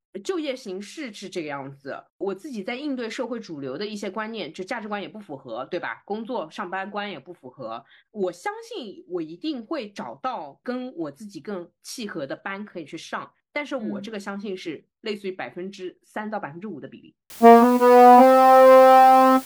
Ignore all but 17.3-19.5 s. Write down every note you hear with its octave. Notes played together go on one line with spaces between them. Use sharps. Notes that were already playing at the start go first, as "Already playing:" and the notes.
A#3
B3
B3
C4